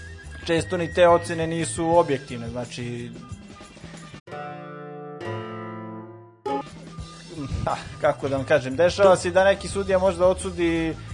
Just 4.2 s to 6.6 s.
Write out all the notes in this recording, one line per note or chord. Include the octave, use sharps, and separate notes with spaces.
D3 F3
A2 F3
F3 C#4 G#4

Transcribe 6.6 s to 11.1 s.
ah, kako da vam kažem, dešava se da neki sudija možda odsudi